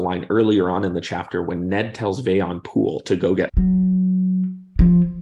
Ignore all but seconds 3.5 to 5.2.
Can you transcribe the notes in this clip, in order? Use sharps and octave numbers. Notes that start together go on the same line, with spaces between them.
F#3
F3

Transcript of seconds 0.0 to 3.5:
a line earlier on in the chapter when Ned tells Vayon Poole to go get